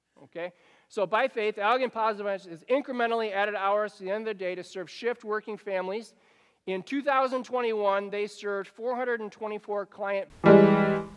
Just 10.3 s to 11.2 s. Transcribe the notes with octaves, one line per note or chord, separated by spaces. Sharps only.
E3 G3 G#3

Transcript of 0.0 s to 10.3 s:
Okay? So by faith, Allegan Positive is incrementally added hours to the end of the day to serve shift working families. In 2021, they served 424 client